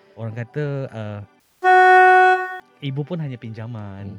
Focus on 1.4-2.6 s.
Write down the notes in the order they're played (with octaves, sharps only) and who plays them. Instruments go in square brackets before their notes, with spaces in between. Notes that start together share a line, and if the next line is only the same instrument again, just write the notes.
[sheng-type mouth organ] F#4